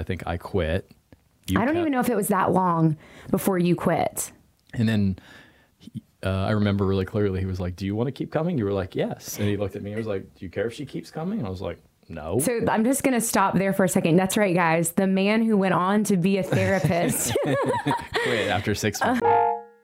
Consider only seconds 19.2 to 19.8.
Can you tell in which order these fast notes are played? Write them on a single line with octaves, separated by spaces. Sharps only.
A#4 G#5 A5 F5